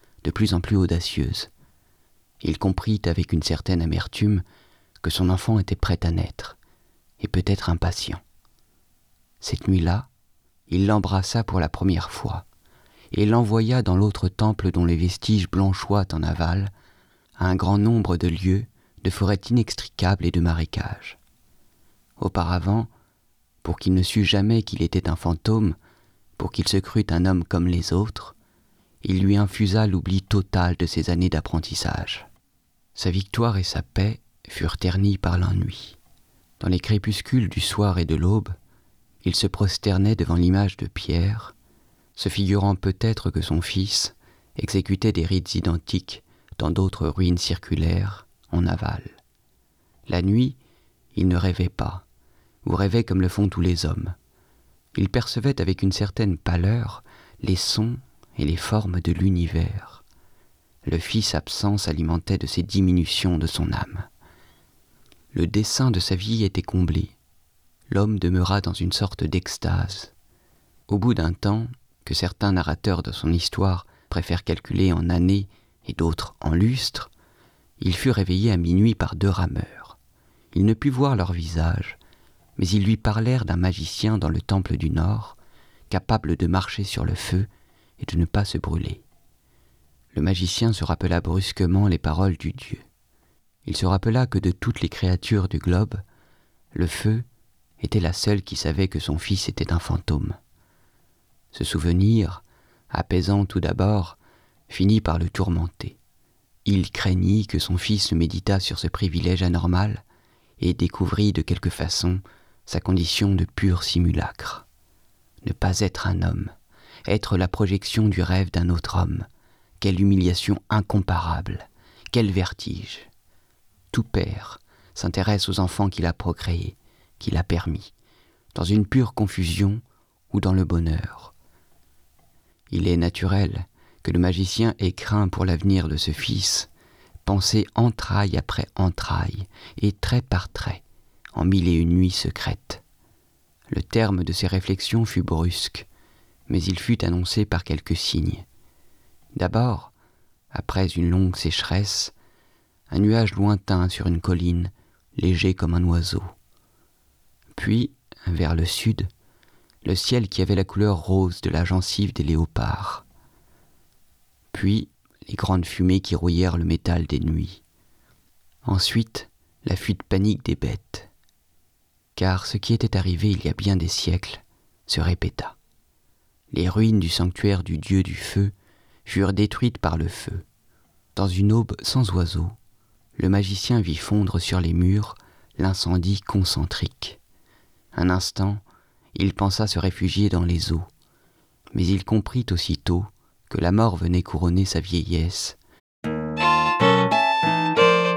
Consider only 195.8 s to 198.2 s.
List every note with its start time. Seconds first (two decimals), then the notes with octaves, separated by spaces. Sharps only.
196.04 D#2
196.37 F4 A5
196.80 B2 F#3 C#4 A4 A#4
197.11 E5 G#5 A5
197.43 E3 D#4
197.77 F3 A#4 C5 D5